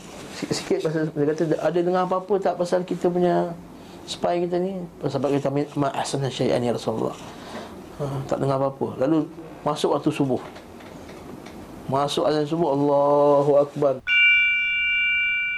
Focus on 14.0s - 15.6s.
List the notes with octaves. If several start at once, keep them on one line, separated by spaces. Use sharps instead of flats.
F#6 D7 F7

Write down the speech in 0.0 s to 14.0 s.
sikit pasal dia kata ada dengar apa-apa tak pasal kita punya spy kita ni? Sebab kita ma ahsana syai'an ya Rasulullah. Ha, tak dengar apa-apa. Lalu masuk waktu subuh Masuk azan subuh Allahu Akbar.